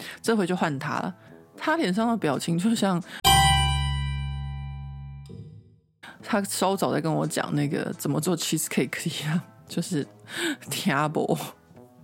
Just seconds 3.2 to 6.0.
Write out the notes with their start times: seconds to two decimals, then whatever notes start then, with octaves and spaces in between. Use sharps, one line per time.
3.25 C#2 G5 B5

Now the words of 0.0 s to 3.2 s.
这回就换他了，他脸上的表情就像